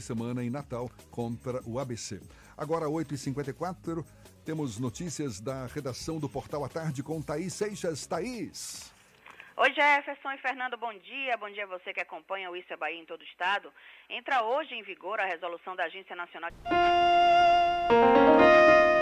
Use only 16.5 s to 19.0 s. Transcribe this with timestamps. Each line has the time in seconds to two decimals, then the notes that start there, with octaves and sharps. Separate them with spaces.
16.70 F4 F5
17.90 A#3
18.02 C4
18.15 C#4
18.27 D#4
18.39 F4 D#5
18.68 F4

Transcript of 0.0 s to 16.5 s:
semana em Natal contra o ABC. Agora, 8h54, temos notícias da redação do Portal à Tarde com Thaís Seixas. Thaís. Oi Jefferson e Fernando, bom dia. Bom dia a você que acompanha o Isso é Bahia em todo o estado. Entra hoje em vigor a resolução da Agência Nacional